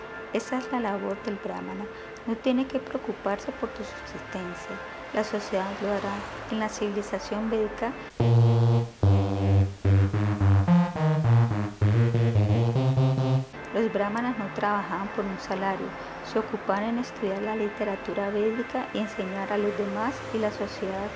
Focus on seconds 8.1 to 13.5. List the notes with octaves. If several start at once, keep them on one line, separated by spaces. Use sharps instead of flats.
A#2
G2
G2
G#2
G2
F3
D#3
A#2
G#2
G#2
A#2
A#2
G#2
G#2
A#2
C3
C3
C3